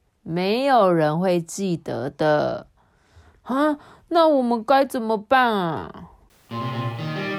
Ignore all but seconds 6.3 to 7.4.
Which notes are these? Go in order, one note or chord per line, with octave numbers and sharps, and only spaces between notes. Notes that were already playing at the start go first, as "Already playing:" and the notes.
A#2
C3
A#2
D#3
G3